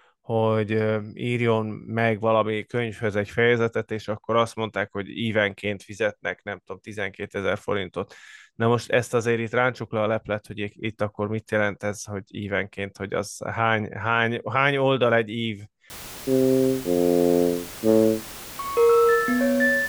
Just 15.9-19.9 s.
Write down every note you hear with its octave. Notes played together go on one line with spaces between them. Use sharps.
C3
F2
A2
C#6
A#4
E6
A6
B3
C#5
A6